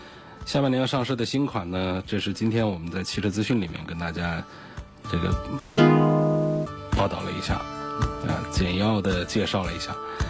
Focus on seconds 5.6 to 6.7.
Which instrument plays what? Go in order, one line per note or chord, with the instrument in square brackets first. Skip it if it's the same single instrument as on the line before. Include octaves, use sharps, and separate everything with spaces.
[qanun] D#3 G#3 B3 F4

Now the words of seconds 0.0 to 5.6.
下半年要上市的新款呢，这是今天我们在汽车资讯里面跟大家这个